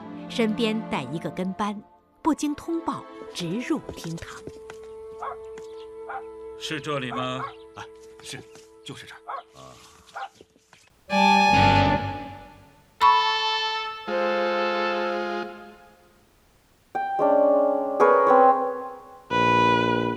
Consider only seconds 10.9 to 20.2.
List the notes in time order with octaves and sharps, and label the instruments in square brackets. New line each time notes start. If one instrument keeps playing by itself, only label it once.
[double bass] G3 [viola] D5 A5 [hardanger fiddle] G#5
[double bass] G1 [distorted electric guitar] F#2 C#4 [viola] D4
[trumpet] A4 [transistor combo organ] A5 [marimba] B5 C#6
[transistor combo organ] G#3 F4 [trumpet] A4 [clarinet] C5
[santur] G5
G#3 C#4 D4
G#4 A#4 B4 C#5
C4 B4 C#5
[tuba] A#1 [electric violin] B4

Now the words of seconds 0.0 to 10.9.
身边带一个跟班，不经通报直入厅堂。是这里吗？啊，是，就是这儿。啊。